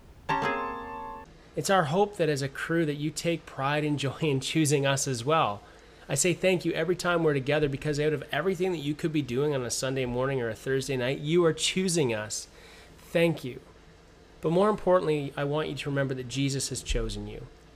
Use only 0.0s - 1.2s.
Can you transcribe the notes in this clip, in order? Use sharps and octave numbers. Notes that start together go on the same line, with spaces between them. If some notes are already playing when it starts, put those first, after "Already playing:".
C#4 G4 C#5 A5 A#5 C6
A#3 C4 G#4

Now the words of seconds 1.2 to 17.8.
It's our hope that as a crew that you take pride and joy in choosing us as well. I say thank you every time we're together because out of everything that you could be doing on a Sunday morning or a Thursday night, you are choosing us. Thank you. But more importantly, I want you to remember that Jesus has chosen you.